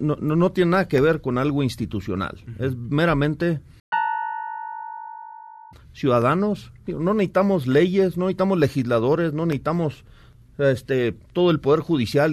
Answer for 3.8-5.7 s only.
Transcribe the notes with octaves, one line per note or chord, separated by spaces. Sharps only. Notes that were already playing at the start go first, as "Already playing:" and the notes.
A5 A#5 F#6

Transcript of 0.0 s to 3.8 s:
no, no, tiene nada que ver con algo institucional, es meramente